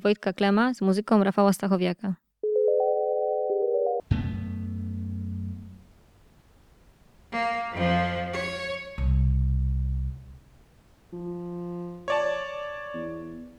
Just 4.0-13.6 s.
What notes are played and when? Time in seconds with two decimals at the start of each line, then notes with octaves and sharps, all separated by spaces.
4.11 F#2 A3 B3
7.31 A#3
7.71 F2 F3
8.32 C#5
8.98 C2 B2
11.13 F3
12.08 C#5 D5 A5
12.94 E2